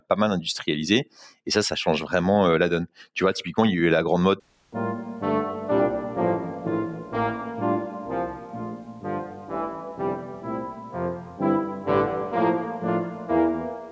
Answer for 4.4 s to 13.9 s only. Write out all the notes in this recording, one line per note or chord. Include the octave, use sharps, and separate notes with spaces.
A2 G3 A#3 F4
G2 D3 A3
C2 A#2 G3 D4
A1 G2 F3 A#3
A#1 A2 E3 A#3 F4
A1 A2 E3 A#3
A2 G3 D4 F4
C2 A#2 F3
A#1 A#2 A3 D4 F4
G2 D3 F3
A1 G2 E3
G1 F2 C3 E3 G3
C2 A#2 A3 C4 E4
F2 C3 F3 A#3
G2 D3 G3 C4 E4
A1 G2 D3
A2 F3 A#3
A2 F3 A#3 D4 F4
E2 E3 A#3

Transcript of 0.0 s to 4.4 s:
pas mal industrialisé. Et ça, ça change vraiment euh, la donne. Tu vois, typiquement, il y a eu la grande mode.